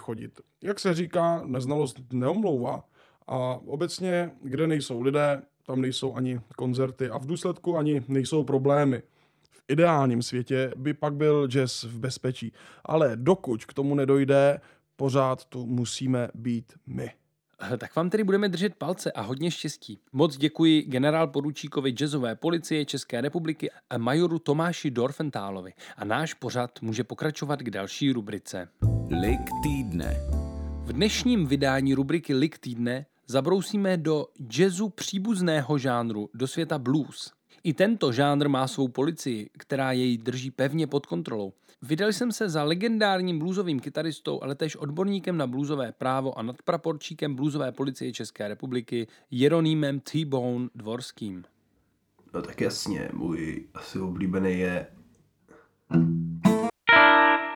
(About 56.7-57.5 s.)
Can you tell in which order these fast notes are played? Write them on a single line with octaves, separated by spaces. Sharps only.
A#4 E4 D4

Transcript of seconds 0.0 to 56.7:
chodit. Jak se říká, neznalost neomlouvá. A obecně, kde nejsou lidé, tam nejsou ani koncerty a v důsledku ani nejsou problémy. V ideálním světě by pak byl jazz v bezpečí. Ale dokud k tomu nedojde, pořád tu musíme být my. Tak vám tedy budeme držet palce a hodně štěstí. Moc děkuji generál poručíkovi jazzové policie České republiky a majoru Tomáši Dorfentálovi. A náš pořad může pokračovat k další rubrice. Lik týdne. V dnešním vydání rubriky Lik týdne zabrousíme do jazzu příbuzného žánru, do světa blues. I tento žánr má svou policii, která jej drží pevně pod kontrolou. Vydal jsem se za legendárním bluesovým kytaristou, ale též odborníkem na bluesové právo a nadpraporčíkem bluesové policie České republiky Jeronýmem T-Bone Dvorským. No tak jasně, můj asi oblíbený je...